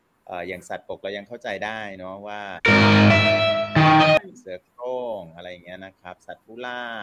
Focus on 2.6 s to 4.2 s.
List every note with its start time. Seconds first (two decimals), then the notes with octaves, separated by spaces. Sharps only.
2.66 G#2 A#4
3.11 E5
3.76 D#3
4.00 D#5